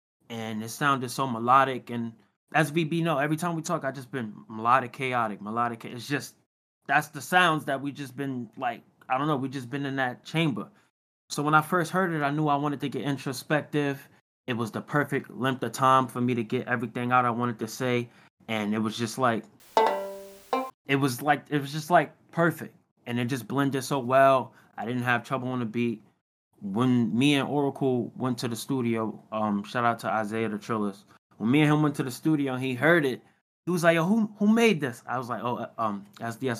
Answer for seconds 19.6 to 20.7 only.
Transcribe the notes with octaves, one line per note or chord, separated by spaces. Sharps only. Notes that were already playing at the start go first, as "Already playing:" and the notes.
A3
G3
C4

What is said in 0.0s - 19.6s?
and it sounded so melodic. And as VB know, every time we talk, I just been melodic, chaotic, melodic. It's just that's the sounds that we just been like. I don't know. We just been in that chamber. So when I first heard it, I knew I wanted to get introspective. It was the perfect length of time for me to get everything out I wanted to say, and it was just like